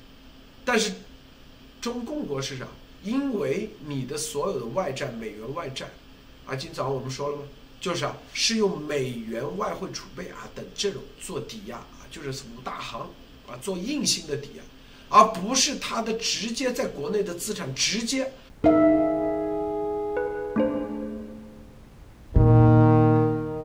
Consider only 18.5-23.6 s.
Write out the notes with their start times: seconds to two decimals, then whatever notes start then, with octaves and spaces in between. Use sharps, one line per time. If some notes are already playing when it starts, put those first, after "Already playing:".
18.64 D#4 G#4 A#4 E5 F5
20.17 B4
20.56 A3 D4 C5
22.36 A#2 D#3